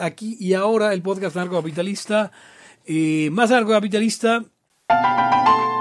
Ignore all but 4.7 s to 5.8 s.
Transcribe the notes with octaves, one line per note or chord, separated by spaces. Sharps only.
B2 F5 A5
G5 B5
B2 G5 B5
G5 B5
A3 A5 C6